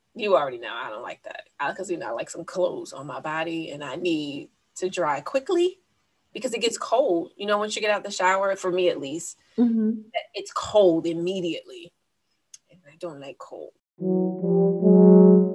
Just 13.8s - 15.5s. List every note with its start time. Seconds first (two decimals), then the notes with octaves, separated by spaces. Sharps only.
13.99 E3 F#3
14.40 F3 G3
14.81 F#3 G#3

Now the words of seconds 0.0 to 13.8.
you already know I don't like that. Because, you know, I like some clothes on my body and I need to dry quickly because it gets cold. You know, once you get out the shower, for me at least, Mhm. it's cold immediately. And I don't like cold.